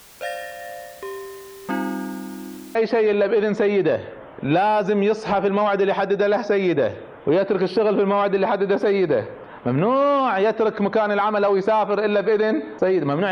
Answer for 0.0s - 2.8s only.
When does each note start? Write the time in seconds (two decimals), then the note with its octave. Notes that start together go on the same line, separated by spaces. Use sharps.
0.21 C5 D5 F5 A6 A#6
1.03 G4
1.69 G3 C4 D#4 F4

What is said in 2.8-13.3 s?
أي شيء إلا بإذن سيده. لازم يصحى في الموعد اللي حدده له سيده ويترك الشغل في الموعد اللي حدده سيده. ممنوع يترك مكان العمل أو يسافر إلا بإذن سيده. ممنوع